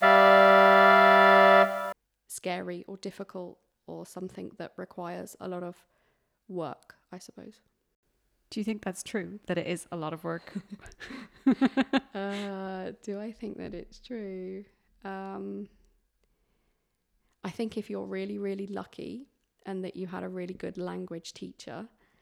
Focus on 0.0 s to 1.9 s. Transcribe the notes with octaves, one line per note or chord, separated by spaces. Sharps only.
G3 D5 E5 F5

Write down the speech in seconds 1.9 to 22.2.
scary or difficult or something that requires a lot of work, I suppose. Do you think that's true? That it is a lot of work? uh, do I think that it's true? Um, I think if you're really, really lucky and that you had a really good language teacher,